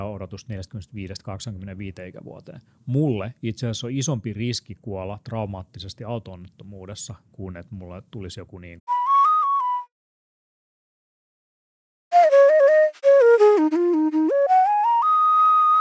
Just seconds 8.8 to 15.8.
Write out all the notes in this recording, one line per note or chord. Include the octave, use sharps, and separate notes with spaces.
B5
C#6
D#6
C#6
B5
F5
D#5
C#5
D#5
C#5
D#5
C#5
A#4
G#4
D#4
D#4
F4
D#4
D#4
C#5
F#5
G#5
A#5
D#6